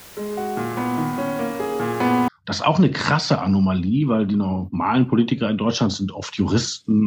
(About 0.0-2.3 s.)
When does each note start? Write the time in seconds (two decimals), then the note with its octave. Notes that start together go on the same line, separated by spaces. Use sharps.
0.17 G#3
0.37 F#4
0.57 A#2
0.77 B3
0.97 D#3
1.18 C#4
1.39 A#3
1.60 G#4
1.80 A#2
2.00 B3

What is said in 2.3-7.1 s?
Das ist auch eine krasse Anomalie, weil die normalen Politiker in Deutschland sind oft Juristen